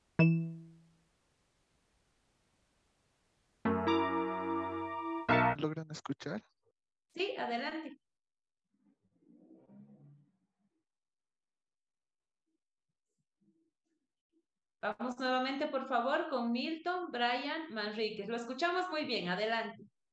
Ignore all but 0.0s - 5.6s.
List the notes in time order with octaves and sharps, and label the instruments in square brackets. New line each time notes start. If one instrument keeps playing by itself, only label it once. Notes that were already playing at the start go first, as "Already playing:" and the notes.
[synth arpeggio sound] E3 E7
[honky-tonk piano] F#2 [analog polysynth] A3
[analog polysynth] E4 A#5 D6
[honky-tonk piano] B1 A#4 C#7 [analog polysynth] E5 F5 A5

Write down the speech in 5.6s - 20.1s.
logran escuchar. Sí, adelante. Vamos nuevamente, por favor, con Milton Brian Manríquez. Lo escuchamos muy bien, adelante.